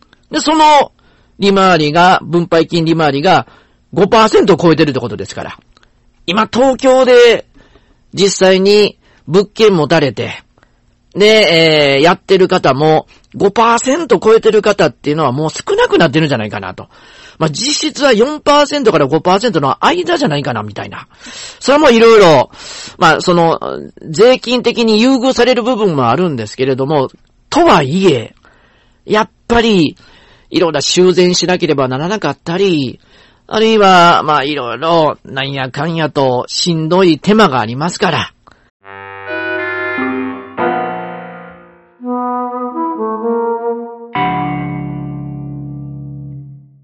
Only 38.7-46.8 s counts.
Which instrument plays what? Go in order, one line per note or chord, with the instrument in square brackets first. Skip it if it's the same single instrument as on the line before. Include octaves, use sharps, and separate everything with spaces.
[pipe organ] G2
[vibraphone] E4 F#4 D#5 [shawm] B4
[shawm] F4
[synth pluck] C4 G4 [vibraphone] C#6
[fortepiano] A#1 F3 B3
[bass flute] B3
E4
A3
A#3
[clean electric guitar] C#2 F3 D4 G4 F#5 B5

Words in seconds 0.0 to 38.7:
で、その利回りが、分配金利回りが 5%を超えてるってことですから。今東京で実際に物件持たれて、で、えー、やってる方も5%超えてる方っていうのはもう少なくなってるんじゃないかなと。まあ、実質は4%から5%の間じゃないかな、みたいな。それもいろいろ、まあ、その、税金的に優遇される部分もあるんですけれども、とはいえ、やっぱり、いろんな修繕しなければならなかったり、あるいは、まあ、いろいろ、なんやかんやと、しんどい手間がありますから、